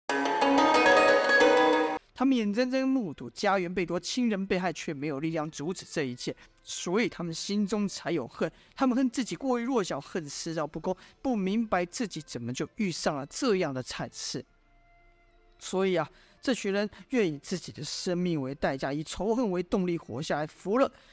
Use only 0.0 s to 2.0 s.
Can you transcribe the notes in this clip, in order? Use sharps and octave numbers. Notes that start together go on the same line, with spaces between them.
C#3
F3
B3 C#4
F3 D#4
B3 D#4
C#5
G#3 D#5
B3 C#5
B3 C#5
D#3 B4
D#3
D#3